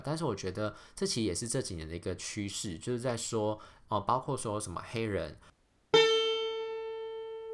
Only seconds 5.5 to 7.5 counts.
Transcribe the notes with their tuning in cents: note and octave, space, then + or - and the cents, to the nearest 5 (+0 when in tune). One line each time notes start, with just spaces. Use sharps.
A4 +25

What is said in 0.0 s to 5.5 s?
但是我觉得这其实也是这几年的一个趋势，就是在说哦，包括说什么黑人。